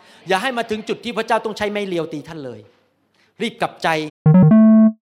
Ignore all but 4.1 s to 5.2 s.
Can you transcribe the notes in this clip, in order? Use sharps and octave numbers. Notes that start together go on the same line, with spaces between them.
D#3
F#3
D#3
A3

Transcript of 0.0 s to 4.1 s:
อย่าให้มาถึงจุดที่พระเจ้าต้องใช้ไม้เลียวตีท่านเลยรีบกลับใจ